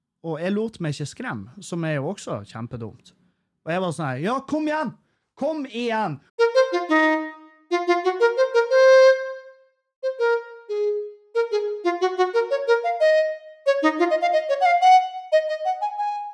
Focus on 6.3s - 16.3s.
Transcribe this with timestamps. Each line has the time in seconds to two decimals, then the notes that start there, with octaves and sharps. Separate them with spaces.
6.39 A#4
6.55 C5
6.72 F4
6.89 D#4
7.71 F4
7.87 F4
8.04 F#4
8.20 A#4
8.37 C5
8.54 A#4
8.70 C5
10.03 C5
10.19 A#4
10.69 G#4
11.35 A#4
11.52 G#4
11.84 F4
12.01 F#4
12.17 F#4
12.34 A#4
12.51 C#5
12.68 A#4
12.84 F5
13.00 D#5
13.66 C#5
13.83 D#4
13.99 F4
14.10 D#5
14.22 F5
14.33 D#5
14.49 C#5
14.61 F#5
14.66 F5
14.82 F#5
15.32 D#5
15.49 D#5
15.65 F#5
15.81 G#5
15.98 G#5